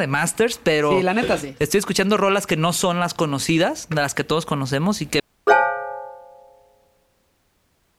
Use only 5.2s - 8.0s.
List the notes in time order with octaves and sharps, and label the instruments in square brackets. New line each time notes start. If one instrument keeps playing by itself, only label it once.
[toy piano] G#4 C5 C#5 F5 G#5 A5